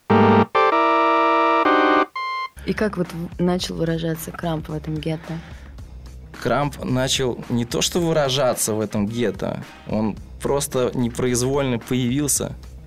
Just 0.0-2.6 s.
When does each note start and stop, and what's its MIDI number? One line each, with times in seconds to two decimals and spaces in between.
0.10 0.42 44
0.10 0.42 55
0.10 0.42 57
0.10 0.42 58
0.55 0.70 67
0.55 0.70 69
0.55 0.70 72
0.55 0.70 74
0.72 1.63 64
0.72 1.63 70
0.72 1.63 74
1.65 2.03 62
1.65 2.03 63
1.65 2.03 66
1.65 2.03 67
1.65 2.03 72
2.16 2.46 84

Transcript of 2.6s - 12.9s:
И как вот начал выражаться Крамп в этом гетто? Крамп начал не то что выражаться в этом гетто, он просто непроизвольно появился.